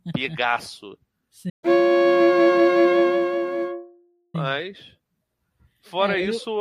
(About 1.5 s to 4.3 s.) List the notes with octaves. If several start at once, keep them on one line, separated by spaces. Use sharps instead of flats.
F4 C#5